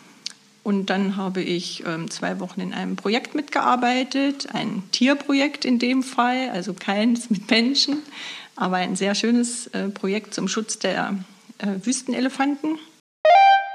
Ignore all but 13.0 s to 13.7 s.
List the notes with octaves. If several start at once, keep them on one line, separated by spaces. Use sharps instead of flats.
D#5
F5
G5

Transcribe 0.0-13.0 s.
Und dann habe ich ähm, zwei Wochen in einem Projekt mitgearbeitet, ein Tierprojekt in dem Fall, also keins mit Menschen, aber ein sehr schönes äh, Projekt zum Schutz der äh, Wüstenelefanten.